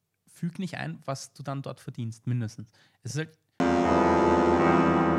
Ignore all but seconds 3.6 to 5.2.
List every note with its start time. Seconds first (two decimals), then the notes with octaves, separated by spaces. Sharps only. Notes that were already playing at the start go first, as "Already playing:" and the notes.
Already playing: E1 F2
3.85 E2 E3 G3
4.22 E1
4.59 E2 E3 G3